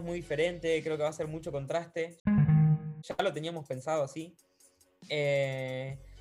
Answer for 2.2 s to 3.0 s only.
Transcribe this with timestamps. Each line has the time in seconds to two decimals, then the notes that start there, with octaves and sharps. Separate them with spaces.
2.27 G#3
2.38 D3
2.48 D#3